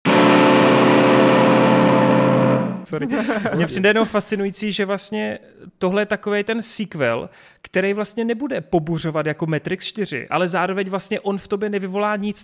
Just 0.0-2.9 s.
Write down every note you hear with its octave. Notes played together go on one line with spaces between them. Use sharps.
C3 F#3 A3 C4 D4